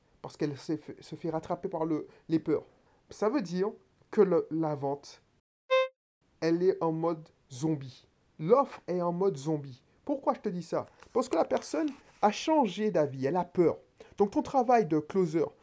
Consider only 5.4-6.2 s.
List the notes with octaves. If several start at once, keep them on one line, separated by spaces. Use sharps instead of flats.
C5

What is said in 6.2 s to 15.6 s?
elle est en mode zombie. L'offre est en mode zombie. Pourquoi je te dis ça? Parce que la personne a changé d'avis, elle a peur. Donc ton travail de closer,